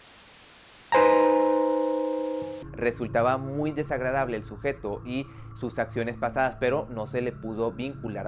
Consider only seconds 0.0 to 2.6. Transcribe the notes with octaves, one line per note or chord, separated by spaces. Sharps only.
D#4 B4 C5 G#5 A#5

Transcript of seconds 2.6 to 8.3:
resultaba muy desagradable el sujeto y sus acciones pasadas, pero no se le pudo vincular